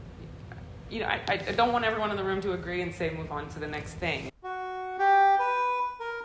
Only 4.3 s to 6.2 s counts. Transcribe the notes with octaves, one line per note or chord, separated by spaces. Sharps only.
F#4
G4
B4
A#4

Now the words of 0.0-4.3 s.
you know, I, I, don't want everyone in the room to agree and say move on to the next thing.